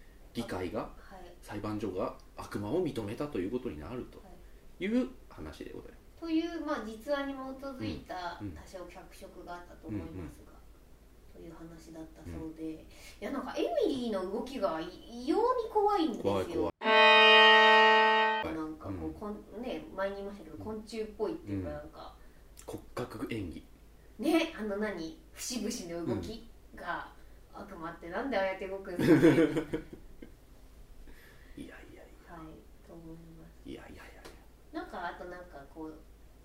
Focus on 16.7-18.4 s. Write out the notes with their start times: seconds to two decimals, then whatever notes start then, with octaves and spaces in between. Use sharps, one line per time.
16.83 A3 D#5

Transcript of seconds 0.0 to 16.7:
議会がはい。裁判所が悪魔を認めたということになるとはい。いう話でございまという、まあ、実話に基づいたうん。うん。多少脚色があったと思いますが、という話だったそうで、いやなんかエミリーの動きが異様に怖いんですよ。